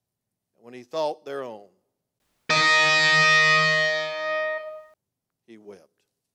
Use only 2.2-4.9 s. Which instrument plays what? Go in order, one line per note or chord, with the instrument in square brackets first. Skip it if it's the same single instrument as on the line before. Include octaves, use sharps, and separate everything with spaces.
[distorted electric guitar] A#4 D#5